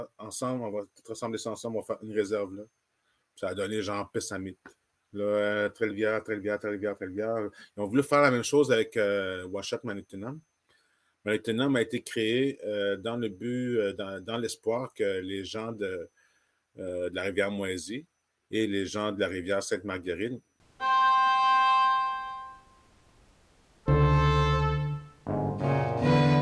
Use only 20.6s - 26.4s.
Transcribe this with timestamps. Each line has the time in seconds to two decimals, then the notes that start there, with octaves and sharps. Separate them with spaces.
20.81 C5 G5
23.88 C#2 D3 A4 C5
25.27 G1 G#2
25.61 F#2 A#2 C#3
25.99 E2 D3 B4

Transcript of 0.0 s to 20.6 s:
ensemble, on va rassembler ça ensemble, on va faire une réserve là. Ça a donné genre Pessamit. Là, euh, Trelvière, Trelvière, Trelvière, Trelvière. Ils ont voulu faire la même chose avec euh, Washat Manitunam. A été créé euh, dans le but, euh, dans, l'espoir que les gens de, la rivière Moisy et les gens de la rivière Sainte-Marguerite